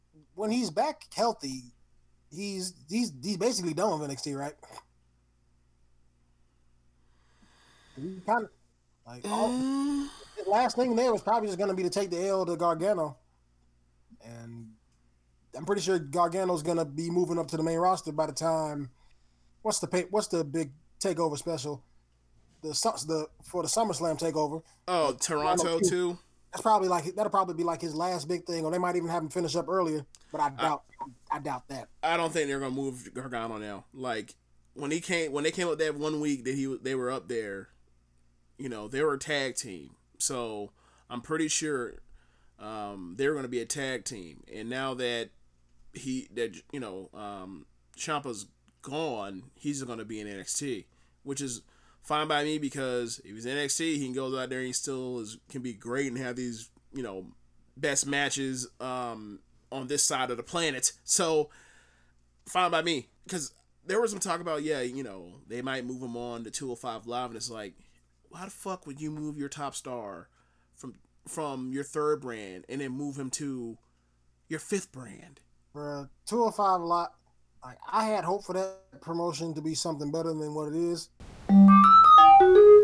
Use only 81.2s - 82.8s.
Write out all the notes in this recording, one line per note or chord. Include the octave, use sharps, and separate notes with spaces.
G3
D6
E6
D#6
G5
F#4
G#4